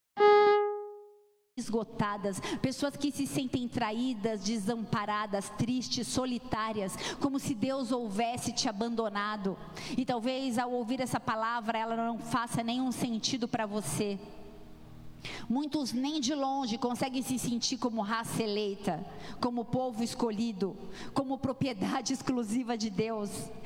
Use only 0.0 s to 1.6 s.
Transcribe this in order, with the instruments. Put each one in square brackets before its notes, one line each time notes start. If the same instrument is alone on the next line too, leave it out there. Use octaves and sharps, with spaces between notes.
[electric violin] G#4